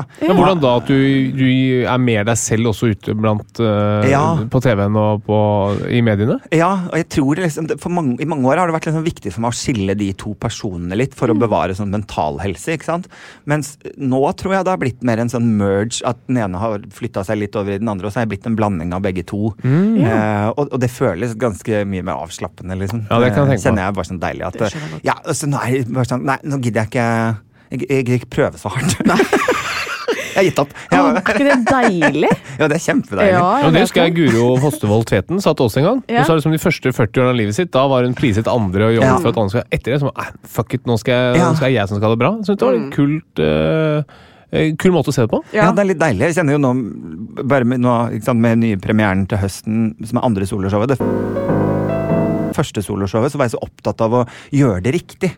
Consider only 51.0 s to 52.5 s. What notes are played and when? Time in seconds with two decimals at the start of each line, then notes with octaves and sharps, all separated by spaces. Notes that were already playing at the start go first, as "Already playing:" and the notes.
Already playing: G#1 G#2 F#3 B3 A#4
51.36 C#5
51.48 G#1 G#2 D#3 F#3 B4
51.61 B4
51.68 C#5
51.89 E5
52.09 G#1 G#2 E3 A#3 E5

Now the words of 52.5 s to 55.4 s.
første soloshowet, så var jeg så opptatt av å gjøre det riktig.